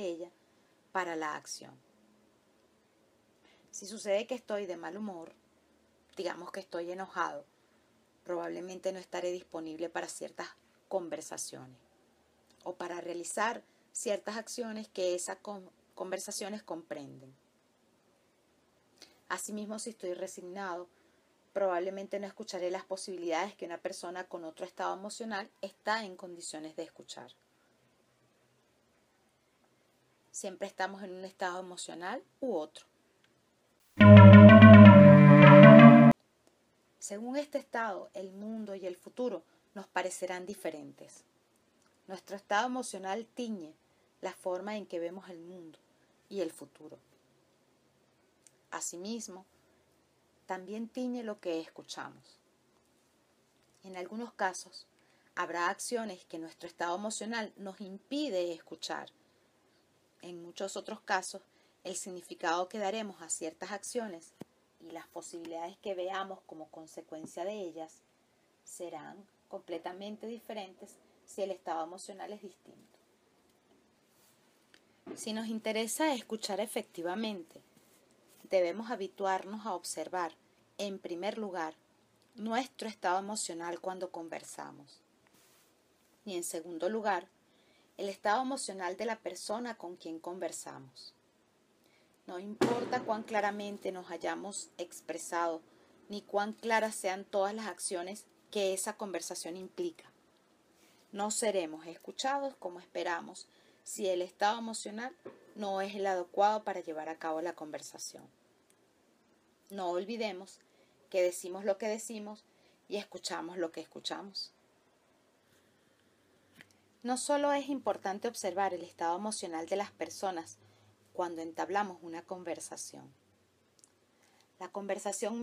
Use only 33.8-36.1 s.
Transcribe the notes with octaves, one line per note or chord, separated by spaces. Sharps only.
G#2 G#3
G3
G#3
G#2 A3
A3
G#3
G3
D3
F#3
G3
A3
A#3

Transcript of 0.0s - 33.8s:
ella para la acción. Si sucede que estoy de mal humor, digamos que estoy enojado, probablemente no estaré disponible para ciertas conversaciones o para realizar ciertas acciones que esas conversaciones comprenden. Asimismo, si estoy resignado, probablemente no escucharé las posibilidades que una persona con otro estado emocional está en condiciones de escuchar. Siempre estamos en un estado emocional u otro.